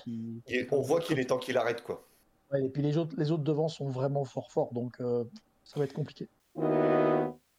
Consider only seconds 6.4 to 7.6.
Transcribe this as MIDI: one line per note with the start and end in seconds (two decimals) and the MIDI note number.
6.57 7.24 39
6.57 7.24 51
6.57 7.24 59
6.57 7.24 64
6.57 7.24 66
6.57 7.24 75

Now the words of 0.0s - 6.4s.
qui. Est- on voit qu'il est temps qu'il arrête quoi. Ouais, et puis les autres, les autres devant sont vraiment fort forts, donc euh, ça va être compliqué.